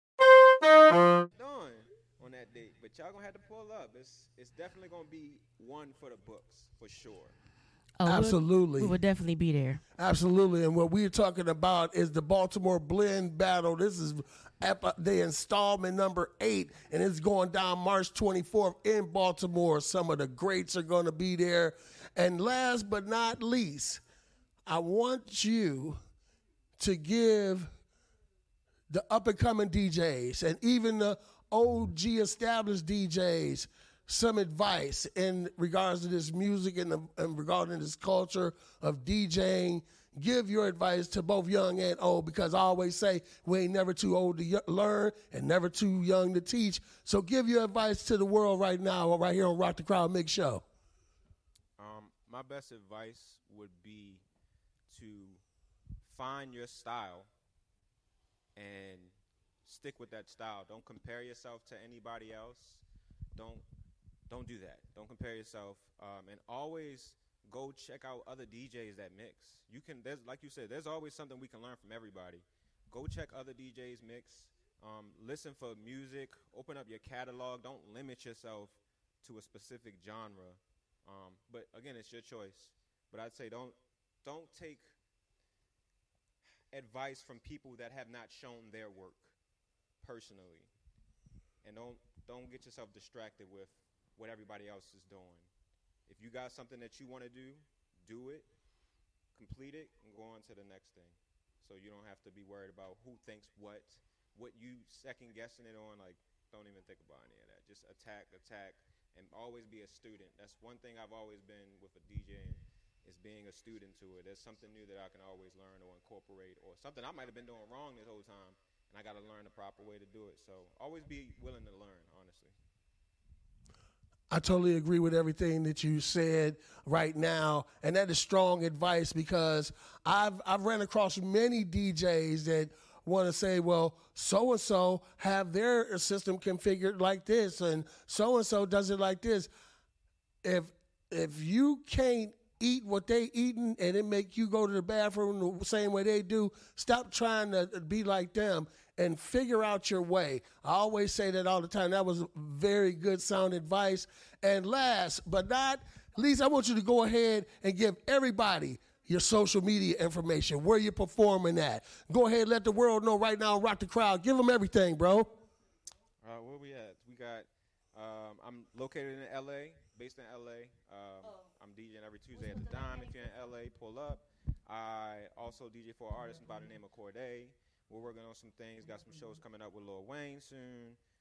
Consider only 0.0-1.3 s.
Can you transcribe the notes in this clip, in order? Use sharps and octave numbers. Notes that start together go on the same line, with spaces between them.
C5
D#4
F3